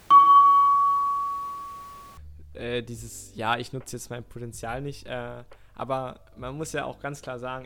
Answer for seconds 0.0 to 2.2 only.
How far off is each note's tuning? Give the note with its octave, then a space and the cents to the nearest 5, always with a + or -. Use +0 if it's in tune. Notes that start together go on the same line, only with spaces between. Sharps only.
C#6 +25